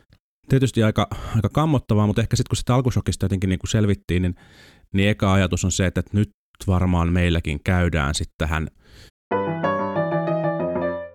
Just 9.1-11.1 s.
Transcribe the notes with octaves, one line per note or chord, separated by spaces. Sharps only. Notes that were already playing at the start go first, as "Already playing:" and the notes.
G2 B4
E3
G2 C#5
G2
E3 D5
E3 D5
E3 D#5
E3 D5
F2 D#5
F2
D5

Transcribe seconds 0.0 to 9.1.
tietysti aika, aika kammottavaa, mutta ehkä sitten kun sitä alkusokista jotenkin niin kuin selvittiin, niin, niin eka ajatus on se, että nyt varmaan meilläkin käydään sitten tähän